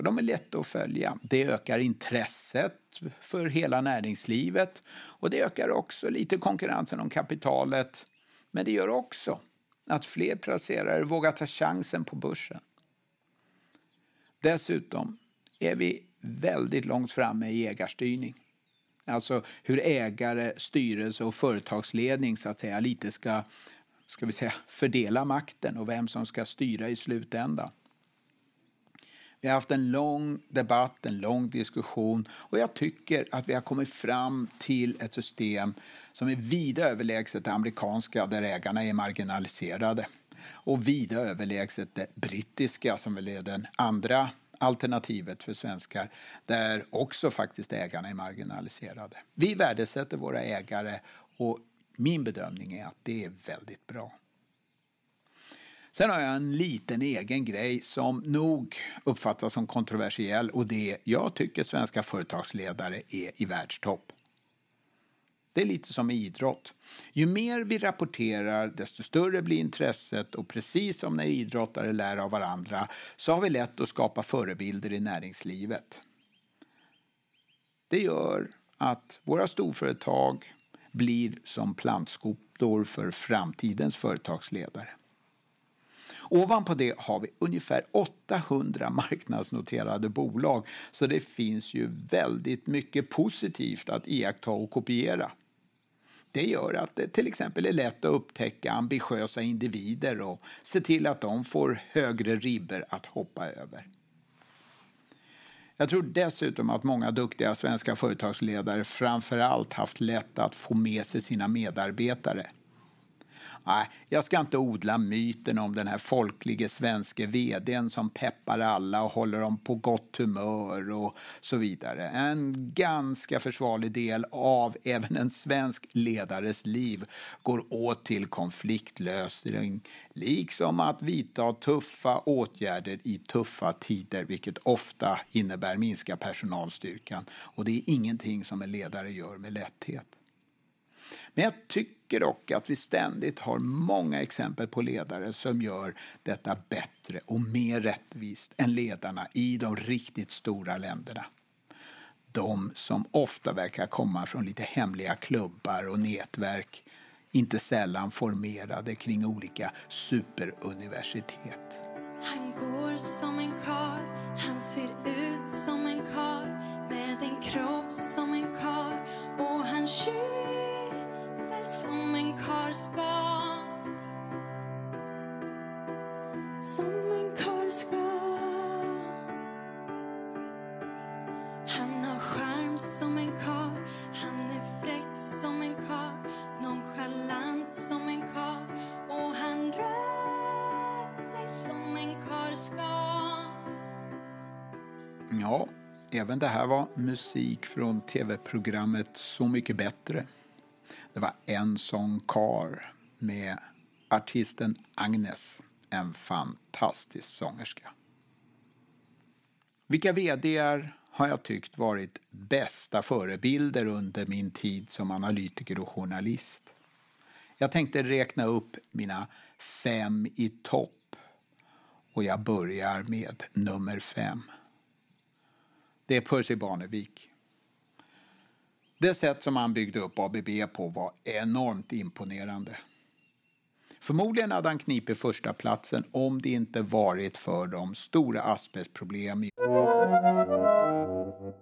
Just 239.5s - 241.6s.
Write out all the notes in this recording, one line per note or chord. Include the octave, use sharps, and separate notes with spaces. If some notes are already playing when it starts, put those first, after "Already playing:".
B2 B4
C5
A#3
B4
F#3 B4
F5
F#3
F5
F#2 E5
D5
G#3
E5
D#3
F#2
G2
G2